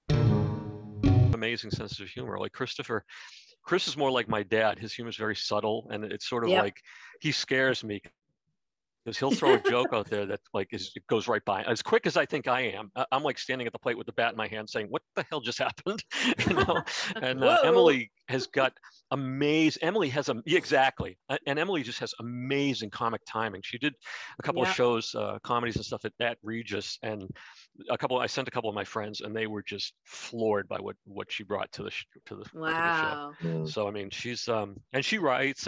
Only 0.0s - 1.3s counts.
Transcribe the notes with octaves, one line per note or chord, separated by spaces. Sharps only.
A#2 D3
G#2
G2 B2 C#4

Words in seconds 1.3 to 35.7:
amazing senses of humor. Like Christopher, Chris is more like my dad. His humor is very subtle, and it's sort of Yeah. like he scares me because he'll throw a joke out there that like is it goes right by as quick as I think I am. I- I'm like standing at the plate with the bat in my hand, saying, "What the hell just happened?" you know. And uh, Emily has got amazing. Emily has a yeah, exactly, and Emily just has amazing comic timing. She did a couple Yeah. of shows, uh, comedies and stuff at, at Regis, and a couple. I sent a couple of my friends, and they were just floored by what what she brought to the sh- to the to the show. Wow. So I mean, she's um, and she writes